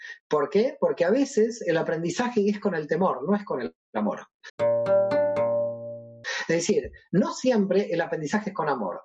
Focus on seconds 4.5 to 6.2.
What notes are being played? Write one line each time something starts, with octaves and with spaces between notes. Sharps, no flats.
A#2
G3
D4
A#2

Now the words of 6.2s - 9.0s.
Es decir, no siempre el aprendizaje es con amor.